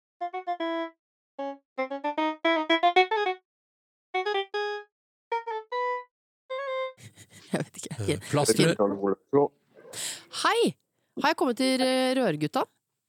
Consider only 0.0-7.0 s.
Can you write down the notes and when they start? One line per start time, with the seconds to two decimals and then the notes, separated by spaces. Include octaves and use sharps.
0.21 F4
0.34 F#4
0.47 F4
0.60 E4
1.39 C#4
1.78 C4
1.91 C#4
2.04 D4
2.18 D#4
2.45 E4
2.56 D#4
2.70 E4
2.83 F4
2.96 F#4
3.11 A4
3.16 G#4
3.26 F#4
4.15 F#4
4.26 G#4
4.34 G4
4.54 G#4
5.32 A#4
5.47 A#4
5.52 A4
5.72 B4
6.50 C5
6.59 C#5
6.67 C5